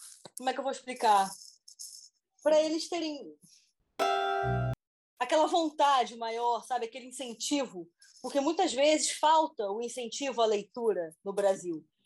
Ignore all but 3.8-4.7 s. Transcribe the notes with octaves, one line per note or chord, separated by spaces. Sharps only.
G4 E5 F5
B1